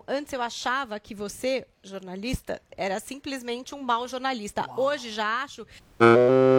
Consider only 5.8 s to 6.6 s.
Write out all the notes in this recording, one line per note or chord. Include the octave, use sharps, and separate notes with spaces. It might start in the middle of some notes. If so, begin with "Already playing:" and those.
A#2
B2
C3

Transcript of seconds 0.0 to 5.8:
Antes eu achava que você, jornalista, era simplesmente um mau jornalista. Hoje já acho